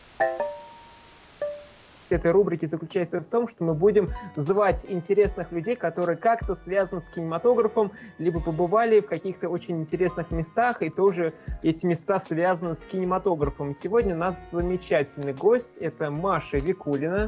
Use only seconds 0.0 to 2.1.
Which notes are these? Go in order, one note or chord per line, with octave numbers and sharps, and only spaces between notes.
F4 C5 E5 G5 A6 A#6
D5 A#5
D5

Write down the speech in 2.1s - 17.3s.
этой рубрики заключается в том, что мы будем звать интересных людей, которые как-то связаны с кинематографом, либо побывали в каких-то очень интересных местах, и тоже эти места связаны с кинематографом. И сегодня у нас замечательный гость, это Маша Викулина.